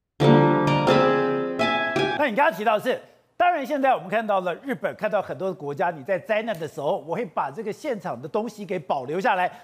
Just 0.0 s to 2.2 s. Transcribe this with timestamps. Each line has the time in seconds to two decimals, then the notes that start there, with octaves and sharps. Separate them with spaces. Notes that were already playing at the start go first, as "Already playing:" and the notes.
0.20 D3 F3 G3 A#3
0.67 A#4 D5 D#5 A#5
0.87 C4 G#4 A5 B5
1.59 E5 G#5 A5
1.96 G4 G#5